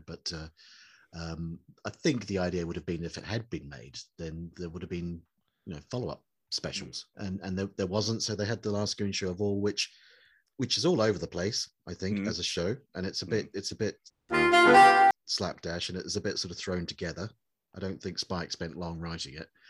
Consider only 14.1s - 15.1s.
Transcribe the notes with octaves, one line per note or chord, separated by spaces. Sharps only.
D#2 F4
F4
D3 G#3 B3
G4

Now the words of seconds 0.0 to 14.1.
But uh, um, I think the idea would have been if it had been made, then there would have been you know follow up specials, and and there, there wasn't. So they had the last Goon Show of all, which which is all over the place. I think Mhm. as a show, and it's a bit it's a bit